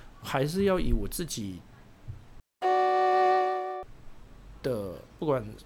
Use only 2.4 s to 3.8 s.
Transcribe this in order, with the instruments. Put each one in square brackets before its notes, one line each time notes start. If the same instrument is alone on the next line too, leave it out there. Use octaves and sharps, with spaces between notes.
[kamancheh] F#4 D5